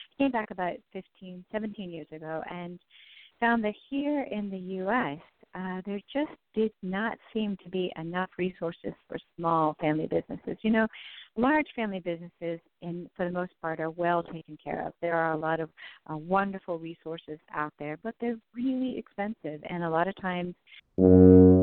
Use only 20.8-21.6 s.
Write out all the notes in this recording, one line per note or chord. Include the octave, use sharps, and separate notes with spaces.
F#2